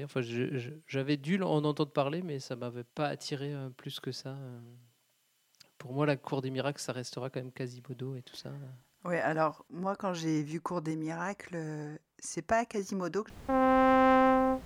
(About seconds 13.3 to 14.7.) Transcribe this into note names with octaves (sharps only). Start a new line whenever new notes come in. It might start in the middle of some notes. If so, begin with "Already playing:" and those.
C4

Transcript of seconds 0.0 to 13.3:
Enfin, j'avais dû en entendre parler, mais ça m'avait pas attiré plus que ça. Pour moi, la cour des miracles, ça restera quand même Quasimodo et tout ça. Ouais, alors moi quand j'ai vu Cours des miracles, euh, c'est pas à Quasimodo que